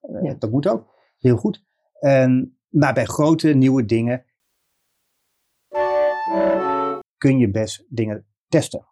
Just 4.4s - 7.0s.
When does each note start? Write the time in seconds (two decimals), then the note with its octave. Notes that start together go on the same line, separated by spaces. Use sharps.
5.74 F#4 D5 A5
6.29 F#3 G3 E4
6.55 C#3 F#4 A4